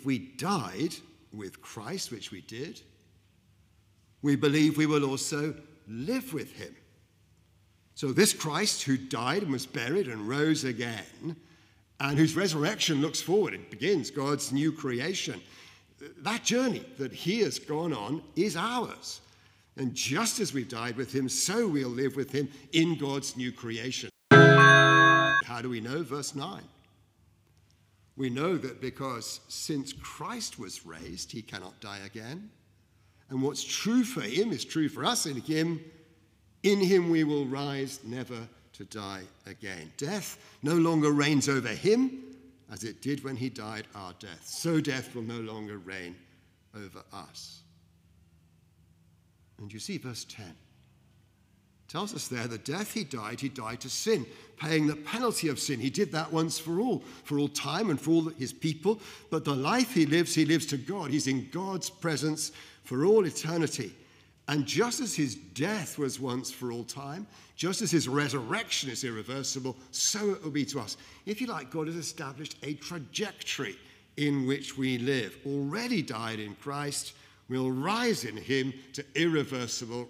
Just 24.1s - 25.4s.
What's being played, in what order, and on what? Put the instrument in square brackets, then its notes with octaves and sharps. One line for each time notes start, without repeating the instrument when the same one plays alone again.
[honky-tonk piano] C#3 E3 E4 [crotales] G6
[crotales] C#6 G6 G#6
G#6
G6